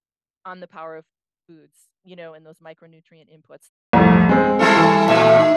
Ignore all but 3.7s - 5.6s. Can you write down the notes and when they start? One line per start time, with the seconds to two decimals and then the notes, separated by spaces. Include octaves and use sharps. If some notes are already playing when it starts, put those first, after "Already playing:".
3.93 C2 F2 A2
4.29 G#3 C4
4.59 G3 E4 A4
4.76 E3
5.08 A#2 A3 E5
5.39 D#4